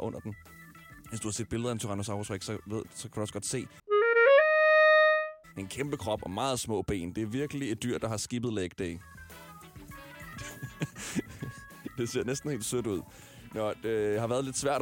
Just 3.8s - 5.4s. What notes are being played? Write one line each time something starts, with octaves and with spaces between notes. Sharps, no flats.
G#4
A#4
A#4
C#5
D#5